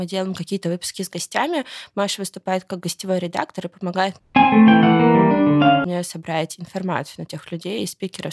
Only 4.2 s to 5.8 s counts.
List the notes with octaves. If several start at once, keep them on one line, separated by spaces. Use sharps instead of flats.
C4 G#5
A3
E3 G5
E3 F#5
A#3
G3
D4
D3
C#4 F5